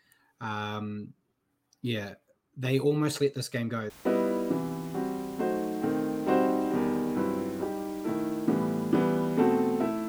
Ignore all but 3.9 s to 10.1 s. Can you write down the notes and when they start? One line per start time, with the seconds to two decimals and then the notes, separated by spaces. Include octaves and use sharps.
4.05 G3 B3 E4 B4 D#5
4.49 C3 E3 B3
4.94 G3 C4 F#4
5.38 F#3 A3 D#4 F#4 C5
5.82 D#3 A3 C4
6.26 G3 C4 D#4 F#4 C5
6.71 E2 D#3 G3
7.16 G2 F#3 C4 E4 B4
7.60 G3 D#4 G4
8.04 D#3 A3 E4 A4
8.48 A2 E3 G3 B3
8.93 E3 G3 B3
9.37 B2 A3 C4 F#4 A4
9.80 A3 E4 A4 E5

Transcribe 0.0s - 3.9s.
Um, yeah, they almost let this game go.